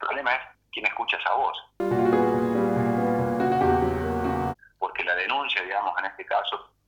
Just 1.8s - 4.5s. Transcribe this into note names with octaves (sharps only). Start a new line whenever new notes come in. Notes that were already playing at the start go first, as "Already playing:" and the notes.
Already playing: G3 F4
A#2 F#4
F4
F#4
B3 G#4
A#2
G3
A#2
B3
A#2
C#3 F#4
F#4
E2 G4
F#3
A#3
C#3 F#4